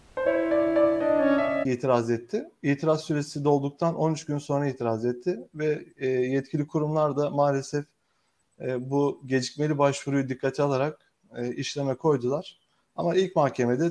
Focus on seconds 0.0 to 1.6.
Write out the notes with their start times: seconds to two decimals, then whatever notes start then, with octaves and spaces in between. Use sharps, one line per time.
0.17 C5
0.26 E4 C#5
0.51 D5
0.76 D5
1.00 D4 D#5
1.20 C#4
1.38 E5